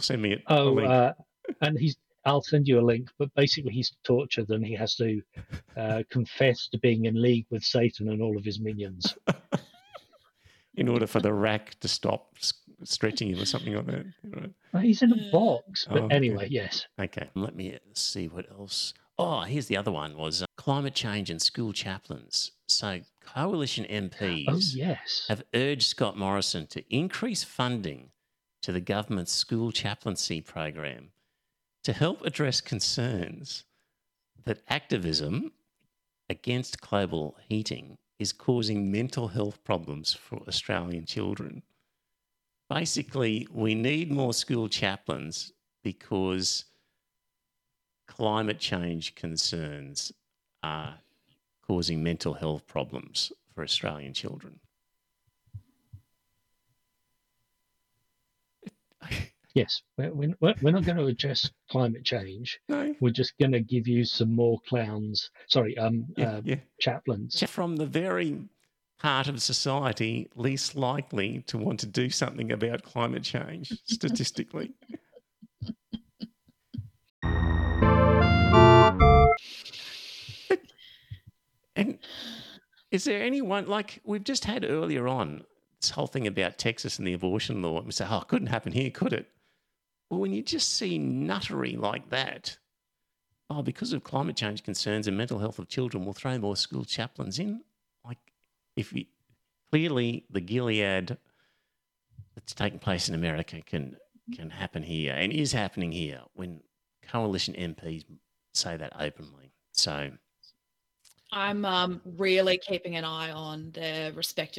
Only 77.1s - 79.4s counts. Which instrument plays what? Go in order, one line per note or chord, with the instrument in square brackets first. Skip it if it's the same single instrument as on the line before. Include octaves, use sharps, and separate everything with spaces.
[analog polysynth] A#1 E2 A#6
[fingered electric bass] E2 A2 [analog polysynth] A4 C5 D5
[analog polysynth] F#2 [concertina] F5
[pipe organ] B2 F4 [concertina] A3 D6 F6
[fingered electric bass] E1 C#2 [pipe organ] A4 F5 [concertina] D6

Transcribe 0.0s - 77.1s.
send me it. Oh, uh, and he's. I'll send you a link, but basically he's tortured and he has to uh, confess to being in league with Satan and all of his minions. In order for the rack to stop stretching him or something like that. Right. Well, he's in a box. But oh, anyway, yes. Okay. Let me see what else. Oh, here's the other one was uh, climate change and school chaplains. So coalition MPs oh, yes. have urged Scott Morrison to increase funding to the government's school chaplaincy program to help address concerns that activism against global heating is causing mental health problems for Australian children. Basically, we need more school chaplains because climate change concerns are causing mental health problems for Australian children. Yes, we're, we're not going to address climate change. No. We're just going to give you some more clowns. Sorry, um, yeah, uh, yeah. chaplains. From the very heart of society, least likely to want to do something about climate change statistically.